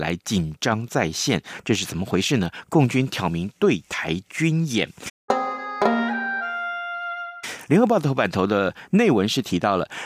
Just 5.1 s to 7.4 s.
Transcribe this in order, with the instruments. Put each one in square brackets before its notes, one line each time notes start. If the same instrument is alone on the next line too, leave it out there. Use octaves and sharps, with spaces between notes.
[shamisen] C4 [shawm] G#4
[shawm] G#4
[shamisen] G#3
[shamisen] A#3 [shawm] A#4
[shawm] G#5
G5
F5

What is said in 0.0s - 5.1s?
来紧张再现，这是怎么回事呢？共军挑明对台军演。